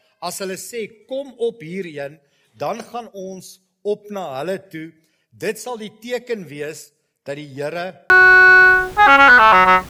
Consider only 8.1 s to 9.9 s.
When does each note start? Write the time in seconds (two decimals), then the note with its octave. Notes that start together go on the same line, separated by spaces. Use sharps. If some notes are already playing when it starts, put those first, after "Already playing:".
Already playing: F#4
8.98 G#4
9.07 C#4
9.17 C#4
9.29 B3
9.39 A3
9.52 F#3
9.66 F#3